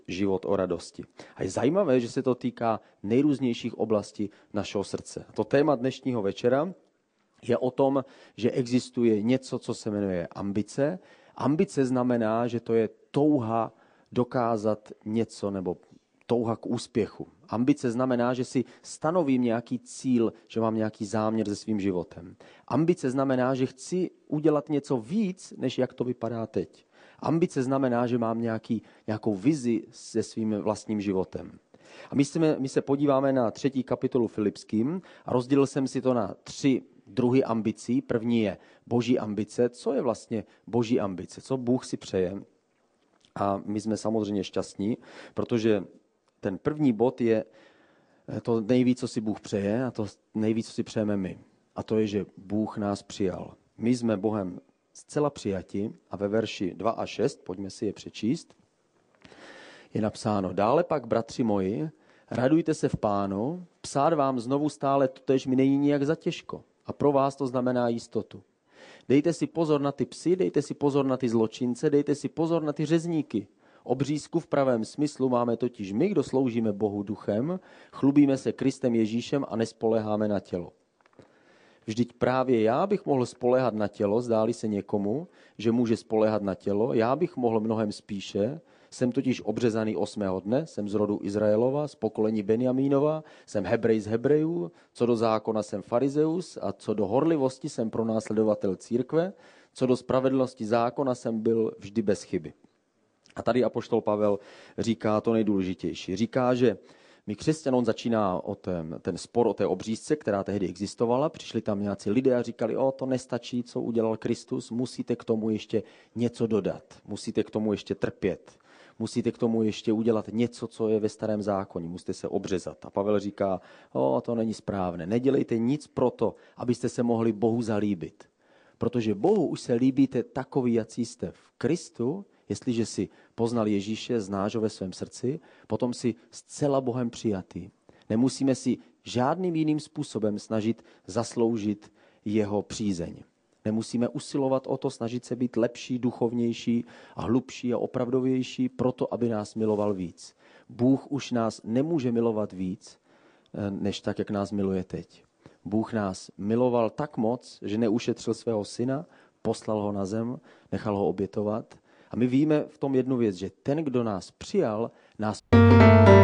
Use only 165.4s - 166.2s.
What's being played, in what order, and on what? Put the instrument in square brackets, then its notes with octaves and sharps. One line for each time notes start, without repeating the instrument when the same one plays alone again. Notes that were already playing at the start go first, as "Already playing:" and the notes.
[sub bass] G2 [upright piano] A#3
[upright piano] A#3
A3
G3